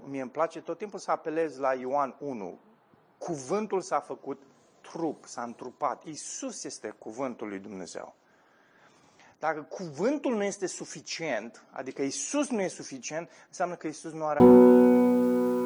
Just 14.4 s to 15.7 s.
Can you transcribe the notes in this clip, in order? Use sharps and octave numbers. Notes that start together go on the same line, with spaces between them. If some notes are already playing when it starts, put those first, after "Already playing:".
Already playing: B2 F#3 B3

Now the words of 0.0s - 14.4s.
Mie îmi place tot timpul să apelez la Ioan 1. Cuvântul s-a făcut trup, s-a întrupat. Isus este cuvântul lui Dumnezeu. Dacă cuvântul nu este suficient, adică Isus nu e suficient, înseamnă că Isus nu are